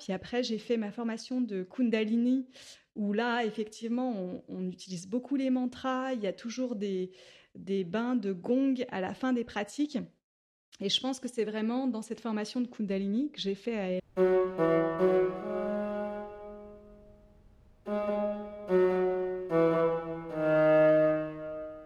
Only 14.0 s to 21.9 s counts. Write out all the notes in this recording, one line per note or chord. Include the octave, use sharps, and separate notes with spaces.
F#3
E3
F#3
G#3
G#3
F#3
E3
D#3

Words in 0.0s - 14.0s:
Puis après, j'ai fait ma formation de Kundalini, où là, effectivement, on, utilise beaucoup les mantras. Il y a toujours des, des bains de gong à la fin des pratiques. Et je pense que c'est vraiment dans cette formation de Kundalini que j'ai fait à